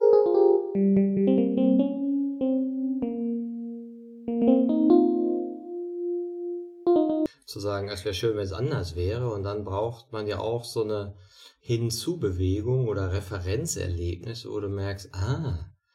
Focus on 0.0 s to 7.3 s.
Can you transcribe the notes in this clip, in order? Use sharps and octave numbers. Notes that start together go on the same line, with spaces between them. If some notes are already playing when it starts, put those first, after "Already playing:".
Already playing: G#4 A#4 C5
G#4
F4
G4
G3
G3
G3
C4
A#3
C4
C#4
C4
A#3
A#3
A#3
C4
D#4
F4
F4
D#4
D#4